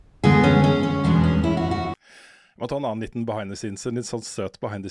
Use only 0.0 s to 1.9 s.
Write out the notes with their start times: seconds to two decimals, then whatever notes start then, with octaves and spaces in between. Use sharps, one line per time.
0.24 D2 D3 G#3 B3 G#4
0.44 C#4
0.64 C#4
0.83 C#4
1.04 E2 B2 G#3 B3 D4
1.24 C#4
1.44 E4
1.57 F#4
1.71 F#4